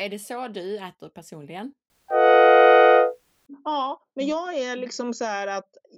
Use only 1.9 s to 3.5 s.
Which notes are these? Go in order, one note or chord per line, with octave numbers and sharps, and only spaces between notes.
F4 A4 B4 D#5 F5 F#5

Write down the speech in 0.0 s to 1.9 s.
är det så du äter personligen?